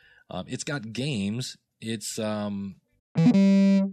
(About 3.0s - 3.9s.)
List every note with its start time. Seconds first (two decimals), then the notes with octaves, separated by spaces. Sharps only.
3.17 E3
3.25 B3
3.34 G3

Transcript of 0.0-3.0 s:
Um, it's got games. It's, um,